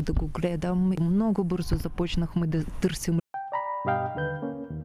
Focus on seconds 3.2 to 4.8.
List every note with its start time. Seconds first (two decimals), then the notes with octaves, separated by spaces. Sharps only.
3.34 G5
3.52 D5 A#5 B5
3.85 G2 B2 G4 D#5 F5 G5
4.15 D#2 D3 B4 G6
4.42 A#3 C#4
4.70 D#2